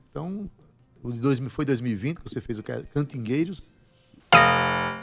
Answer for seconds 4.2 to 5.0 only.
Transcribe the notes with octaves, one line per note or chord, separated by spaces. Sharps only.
F1 F5 D#6 A#6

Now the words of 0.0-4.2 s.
Então, o de dois, foi 2020 que você fez o ca- Cantingueiros.